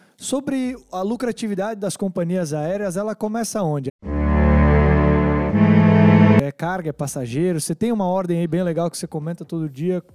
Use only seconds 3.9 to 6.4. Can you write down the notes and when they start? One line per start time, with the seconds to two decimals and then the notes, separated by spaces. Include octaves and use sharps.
4.07 D2 D3 F#3
5.55 G#2 E3 A3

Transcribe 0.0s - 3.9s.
sobre a lucratividade das companhias aéreas, ela começa onde?